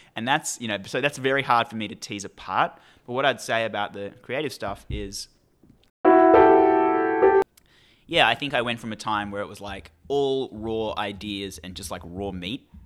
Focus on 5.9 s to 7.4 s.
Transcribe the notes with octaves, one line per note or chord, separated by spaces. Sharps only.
E4 F#4
G4 A4
G4 A4